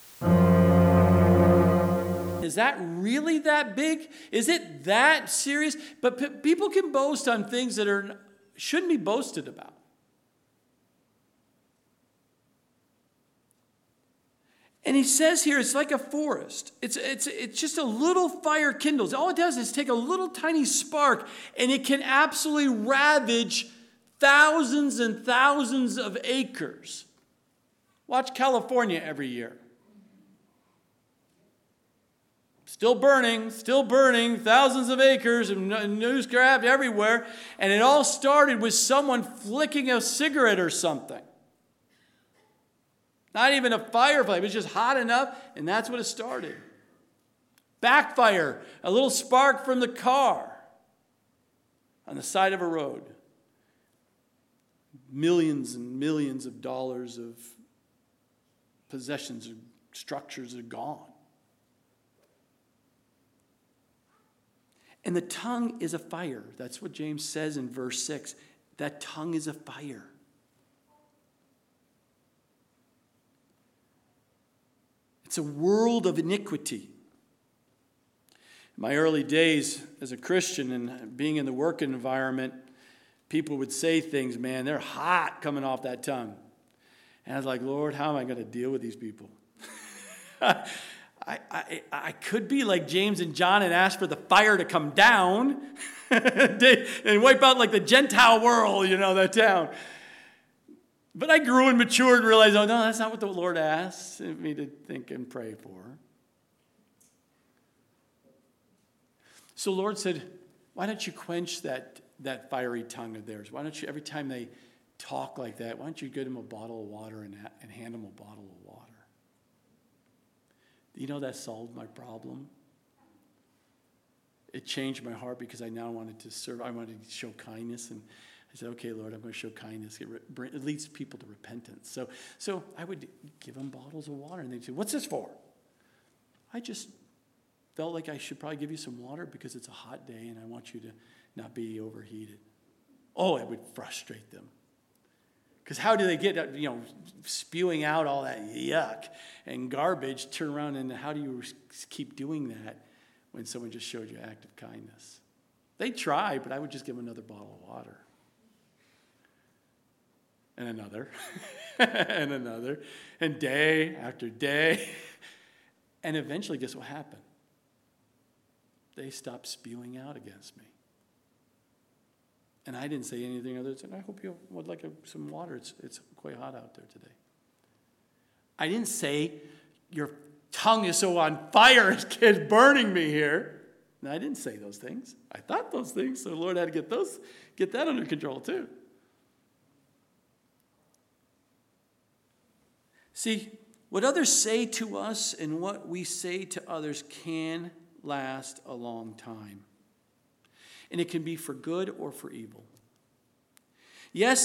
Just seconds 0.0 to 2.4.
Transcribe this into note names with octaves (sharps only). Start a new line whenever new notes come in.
F#2 F3